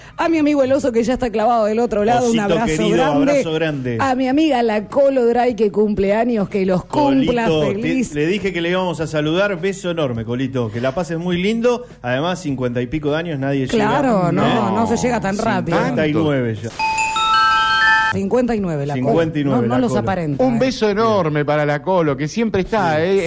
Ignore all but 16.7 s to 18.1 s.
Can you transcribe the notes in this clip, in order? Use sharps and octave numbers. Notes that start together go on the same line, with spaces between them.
A5
A5 E7
E6
G6 F#7
A5
G7
G6
A6
A5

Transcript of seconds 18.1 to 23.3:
59 la Colo. 59 No, no la los Colo. aparenta. Un ¿eh? beso enorme para la Colo, que siempre está ¿eh?